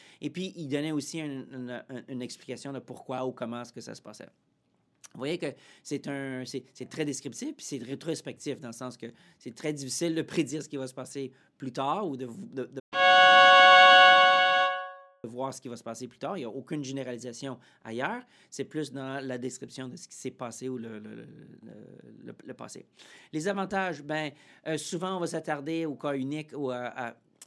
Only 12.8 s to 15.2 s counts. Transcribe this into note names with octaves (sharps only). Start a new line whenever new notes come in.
C#5 F#5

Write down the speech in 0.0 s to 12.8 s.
Et puis, il donnait aussi une explication de pourquoi ou comment est-ce que ça se passait. Vous voyez que c'est un c'est très descriptif puis c'est rétrospectif dans le sens que c'est très difficile de prédire ce qui va se passer plus tard ou de, de,